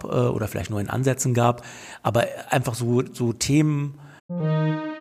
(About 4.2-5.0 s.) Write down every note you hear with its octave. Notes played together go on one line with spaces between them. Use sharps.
F3
D#3 D#4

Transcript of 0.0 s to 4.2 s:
äh, oder vielleicht nur in Ansätzen gab, aber einfach so so Themen